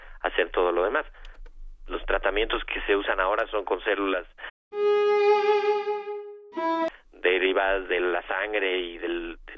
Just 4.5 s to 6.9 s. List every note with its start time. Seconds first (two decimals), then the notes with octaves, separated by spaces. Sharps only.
4.75 G#4
6.54 E4